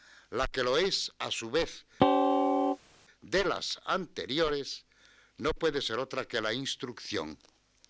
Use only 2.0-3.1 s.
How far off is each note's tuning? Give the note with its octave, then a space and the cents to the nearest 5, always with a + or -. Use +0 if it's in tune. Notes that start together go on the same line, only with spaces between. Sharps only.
C#4 +30 G4 -40 C5 +0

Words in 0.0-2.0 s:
la que lo es a su vez